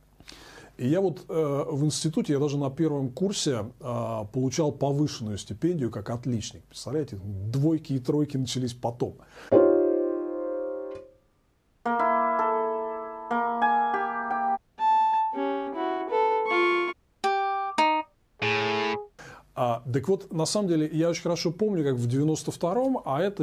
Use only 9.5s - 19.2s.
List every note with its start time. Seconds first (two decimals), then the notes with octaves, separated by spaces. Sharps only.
9.51 D#4 F4 G4 C5 C#5
11.85 A#3
11.99 E4
12.39 A4
13.31 A#3
13.62 G#5
13.94 G4
14.31 G5
14.79 A5
15.33 C#4 G4
15.74 E4 F#4
16.09 A4 B4
16.46 F4 C#6
17.24 G4
17.78 D#4
18.42 A2 G#4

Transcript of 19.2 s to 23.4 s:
А, так вот, на самом деле, я очень хорошо помню, как в 92-м, а это